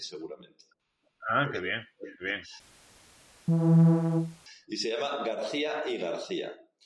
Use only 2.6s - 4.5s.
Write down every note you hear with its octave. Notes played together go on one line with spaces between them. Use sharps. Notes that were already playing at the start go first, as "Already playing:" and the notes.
E3